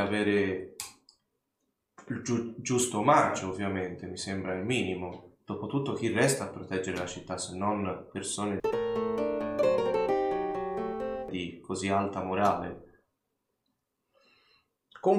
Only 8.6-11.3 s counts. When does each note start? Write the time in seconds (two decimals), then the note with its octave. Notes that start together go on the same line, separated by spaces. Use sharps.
8.64 A4
8.72 A2 A#4
8.95 A3
9.18 D4
9.41 A2
9.59 D5
9.63 F#3 C5
9.78 A#4
9.86 C4
9.94 A4
10.08 D#4 G4
10.31 F#3
10.54 F#3
10.77 A3
11.00 C4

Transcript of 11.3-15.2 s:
di così alta morale? Con